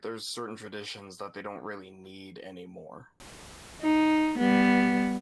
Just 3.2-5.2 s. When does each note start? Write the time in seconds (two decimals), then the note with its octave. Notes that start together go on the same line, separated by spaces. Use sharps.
3.81 D#4
4.38 G3 B3